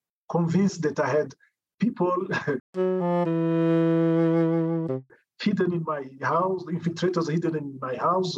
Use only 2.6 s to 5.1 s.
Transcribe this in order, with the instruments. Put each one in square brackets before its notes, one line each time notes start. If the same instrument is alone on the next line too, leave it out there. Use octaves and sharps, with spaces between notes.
[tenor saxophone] F#3
F3
E3
C3